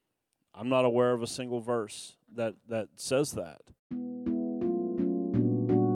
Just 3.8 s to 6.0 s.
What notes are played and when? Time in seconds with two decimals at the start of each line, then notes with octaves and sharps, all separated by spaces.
3.91 G#3 B3 E4
4.26 G#3 B3 E4
4.61 F#3 A3 C#4 F4
4.98 F#3 A3 C#4 F4
5.34 A#2 G3 B3 D4 F#4
5.69 A#2 G3 B3 D4 F#4